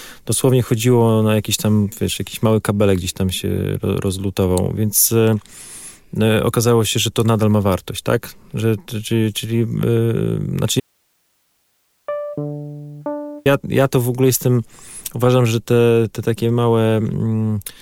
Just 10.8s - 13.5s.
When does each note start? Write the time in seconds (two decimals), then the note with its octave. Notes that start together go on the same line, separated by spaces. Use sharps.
12.08 D5
12.37 D3
13.06 D4